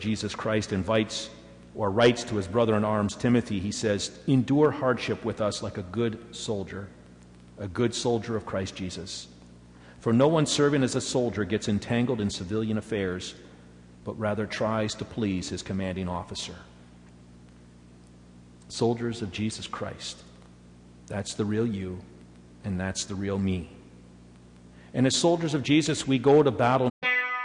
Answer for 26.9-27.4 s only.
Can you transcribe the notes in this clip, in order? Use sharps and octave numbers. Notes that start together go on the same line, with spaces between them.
B3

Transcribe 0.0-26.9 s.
Jesus Christ, invites or writes to his brother in arms, Timothy, he says, Endure hardship with us like a good soldier, a good soldier of Christ Jesus. For no one serving as a soldier gets entangled in civilian affairs, but rather tries to please his commanding officer. Soldiers of Jesus Christ. That's the real you, and that's the real me. And as soldiers of Jesus, we go to battle